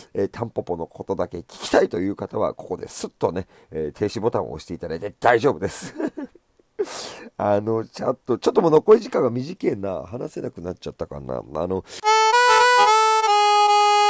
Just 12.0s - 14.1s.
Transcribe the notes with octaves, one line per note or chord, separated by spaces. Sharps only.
A4
B4
A4
B4
G#4
A4
A4
G#4
G#4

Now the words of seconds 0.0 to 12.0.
えー、タンポポのことだけ聞きたいという方は、ここですっとね、え停止ボタンを押していただいて大丈夫です。あの、ちょっと、ちょっともう残り時間が短いな、話せなくなっちゃったかな。あの、